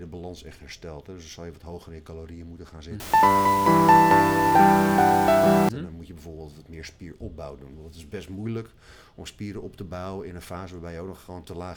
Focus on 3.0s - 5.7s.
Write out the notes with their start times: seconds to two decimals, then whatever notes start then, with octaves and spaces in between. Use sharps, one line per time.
3.13 A5
3.22 G2 B5
3.45 B5
3.66 E3 G3 B5
3.89 A5
4.11 G2 A5
4.54 E3 G3 G5
4.98 G2 F#5
5.28 E5
5.43 E3 G3